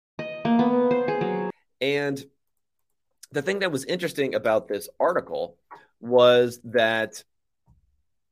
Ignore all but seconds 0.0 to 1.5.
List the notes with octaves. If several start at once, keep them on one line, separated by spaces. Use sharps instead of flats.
D#5
A#3
B3
C5
G#4
F#3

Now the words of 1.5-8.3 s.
And the thing that was interesting about this article was that